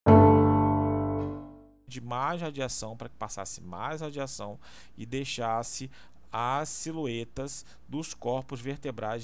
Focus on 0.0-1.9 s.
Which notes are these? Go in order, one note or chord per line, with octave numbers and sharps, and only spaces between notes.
G1 A3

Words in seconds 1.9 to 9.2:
de mais radiação para que passasse mais radiação e deixasse as silhuetas dos corpos vertebrais